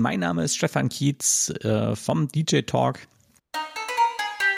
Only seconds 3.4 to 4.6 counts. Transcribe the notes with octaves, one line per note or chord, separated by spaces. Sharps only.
D#4
A4
B4
A#4
G#4
G4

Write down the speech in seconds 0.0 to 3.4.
Mein Name ist Stefan Kietz äh, vom DJ Talk.